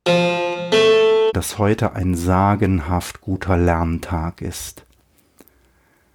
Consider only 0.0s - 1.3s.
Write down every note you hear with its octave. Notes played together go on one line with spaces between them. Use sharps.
F3
A3